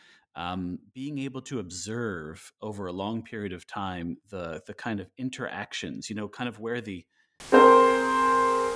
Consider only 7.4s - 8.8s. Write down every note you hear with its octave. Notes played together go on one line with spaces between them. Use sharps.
C4 G#4 A#4 C5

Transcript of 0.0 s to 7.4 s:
um, being able to observe over a long period of time the the kind of interactions, you know, kind of where the